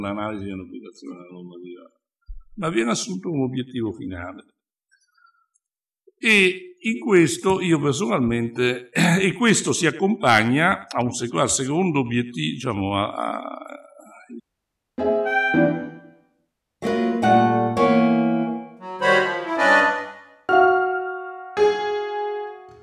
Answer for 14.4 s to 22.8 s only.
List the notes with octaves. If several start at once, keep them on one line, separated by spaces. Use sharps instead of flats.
C4 G#4 E5
G5
E3 B3 D4
F#3 A#3 F4 B4
A#2 G3 A3 A4 F#5
E3 A#3 B3 C#5
F#3
D#3 G3 F#4 C5 C#5 B5
F3
E4
G2 C#4 D4 B4 D5 D#5
F#4 F5 F6
G#4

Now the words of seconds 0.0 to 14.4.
l'analisi dell'applicazione della normativa, ma viene assunto come obiettivo finale. E in questo io personalmente, e questo si accompagna a un secondo obiettivo, diciamo, a, a,